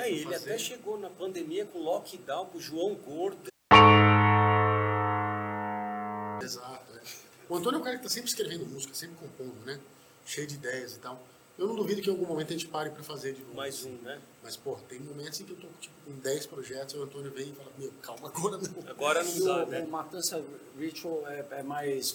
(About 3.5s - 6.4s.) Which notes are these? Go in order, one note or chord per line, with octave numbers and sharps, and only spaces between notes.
G#2 A4 C#6 D7 F7